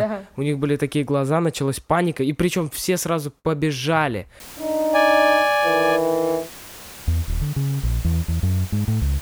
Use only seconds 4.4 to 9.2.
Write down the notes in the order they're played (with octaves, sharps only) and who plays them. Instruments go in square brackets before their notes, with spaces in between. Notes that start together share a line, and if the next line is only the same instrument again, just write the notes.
[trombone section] D4 D#4
[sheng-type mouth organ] D5 G#5
[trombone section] D#3 E3
[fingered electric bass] E2
D#1
D3
C#3
A#1
E2
E2
F#2
G#2
A2
C#2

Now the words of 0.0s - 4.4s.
Да. У них были такие глаза, началась паника, и причем все сразу побежали.